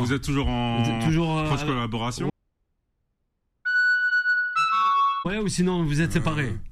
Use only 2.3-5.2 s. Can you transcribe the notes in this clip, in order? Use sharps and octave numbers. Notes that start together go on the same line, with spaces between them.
F#6
E6
C#6